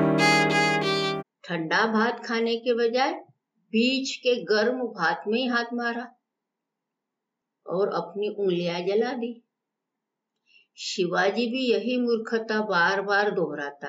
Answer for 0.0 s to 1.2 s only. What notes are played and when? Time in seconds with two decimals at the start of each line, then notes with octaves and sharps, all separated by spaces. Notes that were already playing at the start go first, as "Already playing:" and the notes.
Already playing: D#3 G3 C#4 E4
0.19 G#4
0.52 G#4
0.84 G4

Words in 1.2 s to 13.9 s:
ठंडा भात खाने के बजाय बीच के गर्म भात में ही हाथ मारा और अपनी उंगलियाँ जला दी। शिवाजी भी यही मूर्खता बार बार दोहराता